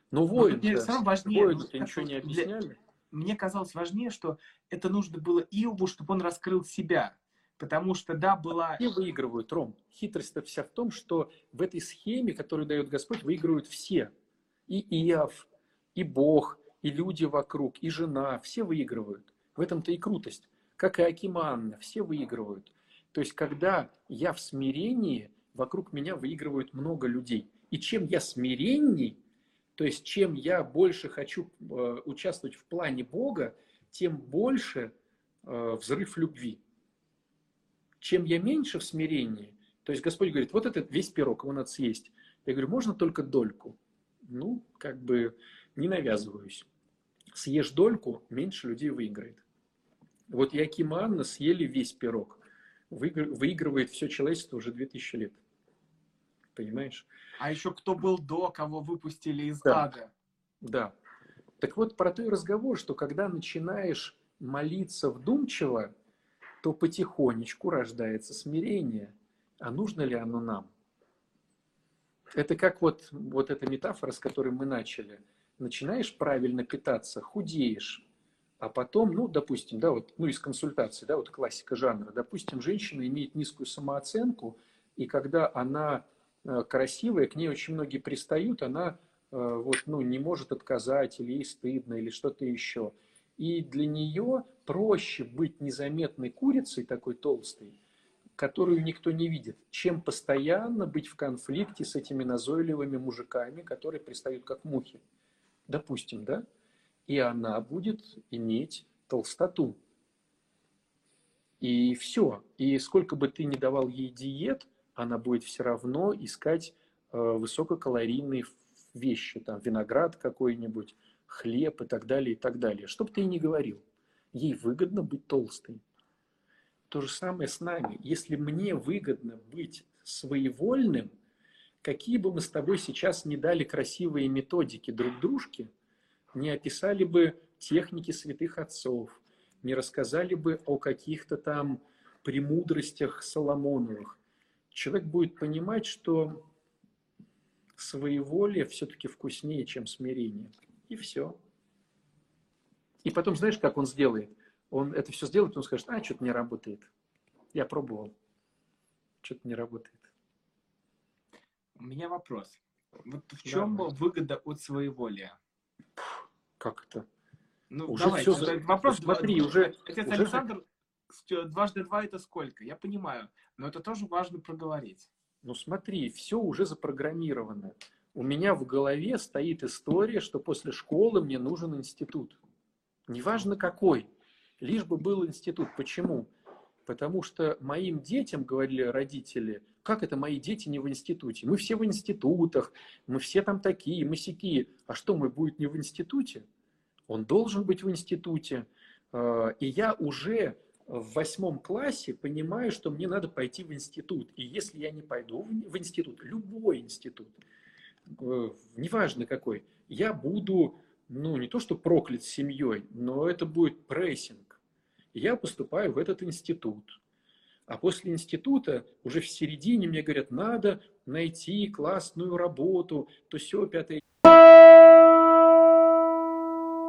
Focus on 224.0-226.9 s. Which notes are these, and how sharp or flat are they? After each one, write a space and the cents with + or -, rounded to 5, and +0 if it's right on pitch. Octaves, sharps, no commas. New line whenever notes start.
E4 -10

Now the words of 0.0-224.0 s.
Но воин важнее, воину ничего не объясняли. Мне казалось важнее, что это нужно было Иову, чтобы он раскрыл себя. Потому что, да, была... Все выигрывают, Ром. Хитрость-то вся в том, что в этой схеме, которую дает Господь, выигрывают все. И Иов, и Бог, и люди вокруг, и жена. Все выигрывают. В этом-то и крутость. Как и Акима Анна, все выигрывают. То есть, когда я в смирении, вокруг меня выигрывают много людей. И чем я смиренней, то есть чем я больше хочу э, участвовать в плане Бога, тем больше э, взрыв любви. Чем я меньше в смирении, то есть Господь говорит, вот этот весь пирог, его надо съесть. Я говорю, можно только дольку. Ну, как бы не навязываюсь. съешь дольку, меньше людей выиграет. Вот Яким и Анна съели весь пирог. Выигрывает все человечество уже 2000 лет. Понимаешь? А еще кто был до, кого выпустили из да. ада. Да. Так вот, про то и разговор, что когда начинаешь молиться вдумчиво, то потихонечку рождается смирение. А нужно ли оно нам? Это как вот, вот эта метафора, с которой мы начали. Начинаешь правильно питаться, худеешь, а потом, ну, допустим, да, вот, ну, из консультации, да, вот классика жанра, допустим, женщина имеет низкую самооценку, и когда она красивая, к ней очень многие пристают, она э, вот, ну, не может отказать, или ей стыдно, или что-то еще. И для нее проще быть незаметной курицей, такой толстой, которую никто не видит, чем постоянно быть в конфликте с этими назойливыми мужиками, которые пристают как мухи. Допустим, да? И она будет иметь толстоту. И все. И сколько бы ты ни давал ей диет, она будет все равно искать э, высококалорийные вещи, там виноград какой-нибудь, хлеб и так далее, и так далее. Что бы ты ни говорил, ей выгодно быть толстой. То же самое с нами. Если мне выгодно быть своевольным, какие бы мы с тобой сейчас не дали красивые методики друг дружке, не описали бы техники святых отцов, не рассказали бы о каких-то там премудростях Соломоновых, человек будет понимать, что своеволие все-таки вкуснее, чем смирение. И все. И потом, знаешь, как он сделает? Он это все сделает, он скажет, а, что-то не работает. Я пробовал. Что-то не работает. У меня вопрос. Вот в чем да, выгода от своеволия? Как это? Ну, уже давай, все... вопрос. Смотри, уже... Отец уже... Александр, дважды два это сколько? Я понимаю, но это тоже важно проговорить. Ну смотри, все уже запрограммировано у меня в голове стоит история, что после школы мне нужен институт. Неважно какой, лишь бы был институт. Почему? Потому что моим детям, говорили родители, как это мои дети не в институте? Мы все в институтах, мы все там такие, мы сякие. А что, мы будет не в институте? Он должен быть в институте. А, и я уже в восьмом классе понимаю, что мне надо пойти в институт. И если я не пойду в институт, любой институт, Э, неважно какой, я буду, ну, не то что проклят семьей, но это будет прессинг. Я поступаю в этот институт. А после института уже в середине мне говорят, надо найти классную работу, то все, пятое,